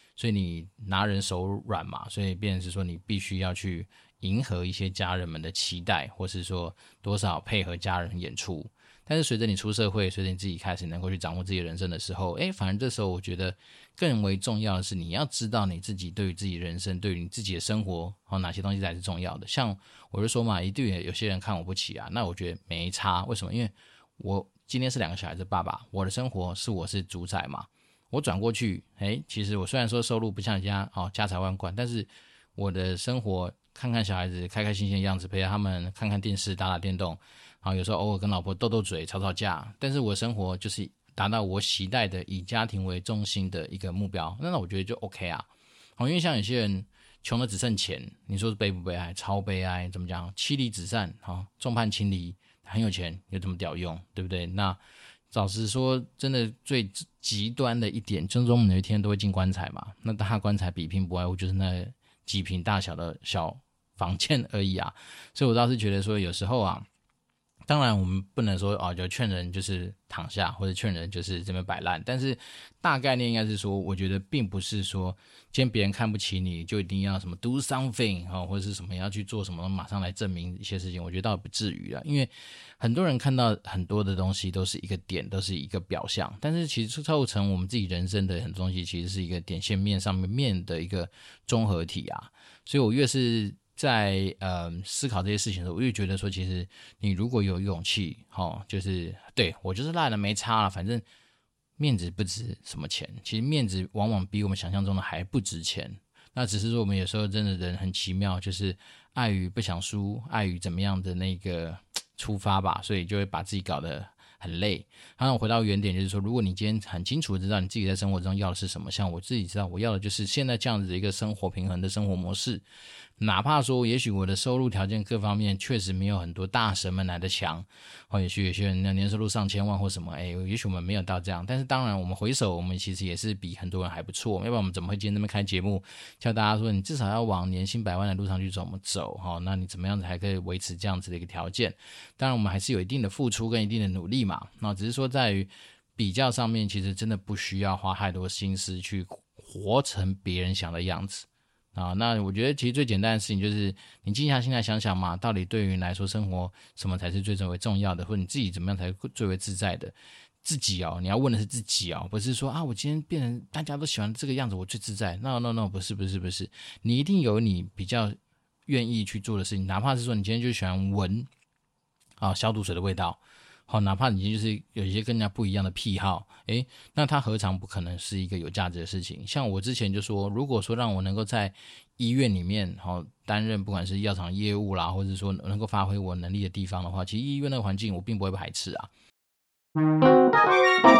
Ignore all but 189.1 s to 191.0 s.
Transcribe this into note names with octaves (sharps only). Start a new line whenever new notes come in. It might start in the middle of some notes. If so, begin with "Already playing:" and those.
D#3
C4 F#4
A#4 D#5 G#5
F#4 C5 C#6 D6
C#6 F6 A#6
A#3 C4 E4 A#5 D6